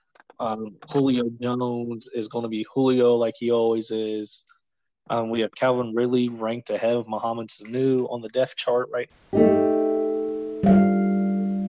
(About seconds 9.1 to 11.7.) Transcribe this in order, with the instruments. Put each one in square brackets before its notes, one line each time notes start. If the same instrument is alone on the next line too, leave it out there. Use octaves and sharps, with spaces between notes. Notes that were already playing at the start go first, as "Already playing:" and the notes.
[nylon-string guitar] A3 D#4 G4
[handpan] G3 F5